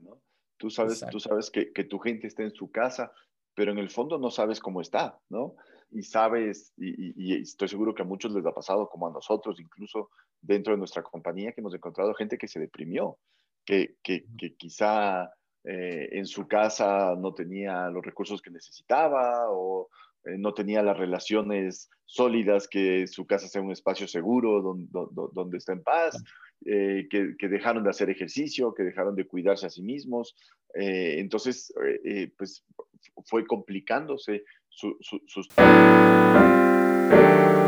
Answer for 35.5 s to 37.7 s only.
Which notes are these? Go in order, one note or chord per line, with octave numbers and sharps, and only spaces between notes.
A2 F#3 B3 D4
G3 C4 F4
D#3 F#3 A3 D4 G4